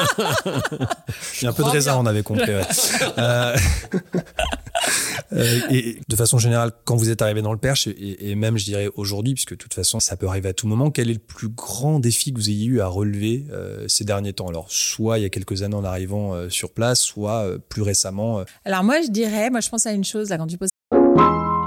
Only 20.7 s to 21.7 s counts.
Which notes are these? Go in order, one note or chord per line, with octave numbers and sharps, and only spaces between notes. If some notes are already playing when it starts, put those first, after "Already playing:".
B3 C#4 F4 G#4
E2 G#3 B5 C6 E6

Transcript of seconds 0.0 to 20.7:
il y a un peu de raisin, bien. on avait compris. ouais. Euh, euh, et de façon générale, quand vous êtes arrivé dans le Perche, et, et même je dirais aujourd'hui, puisque de toute façon ça peut arriver à tout moment, quel est le plus grand défi que vous ayez eu à relever euh, ces derniers temps? Alors, soit il y a quelques années en arrivant euh, sur place, soit euh, plus récemment. euh, Alors moi je dirais, moi je pense à une chose là quand tu poses